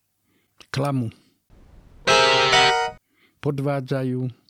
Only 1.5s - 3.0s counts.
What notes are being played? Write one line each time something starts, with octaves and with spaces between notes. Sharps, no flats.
G4 G#4 A#4 C5 E5
A#4 D#5 F#5 B5